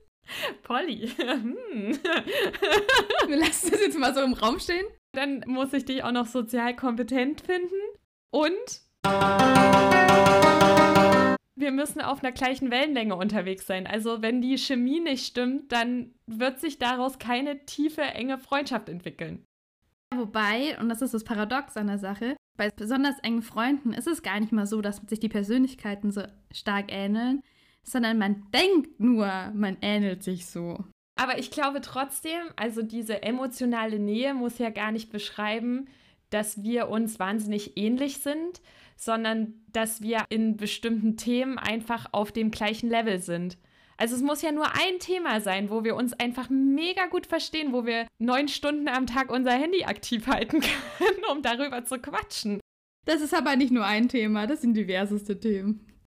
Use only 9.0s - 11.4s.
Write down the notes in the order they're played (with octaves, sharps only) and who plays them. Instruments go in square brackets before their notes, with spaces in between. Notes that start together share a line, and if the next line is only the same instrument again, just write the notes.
[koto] G3
G3
C4
G3
G3
F#4
G3
G3
D#4
G3
D#4
G3
C4